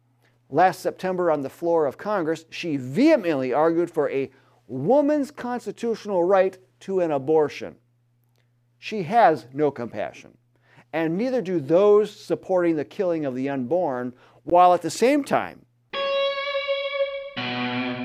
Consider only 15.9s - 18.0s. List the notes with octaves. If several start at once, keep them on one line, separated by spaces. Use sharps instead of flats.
C#5
B2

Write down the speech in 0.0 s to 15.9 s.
Last September, on the floor of Congress, she vehemently argued for a woman's constitutional right to an abortion. She has no compassion, and neither do those supporting the killing of the unborn, while at the same time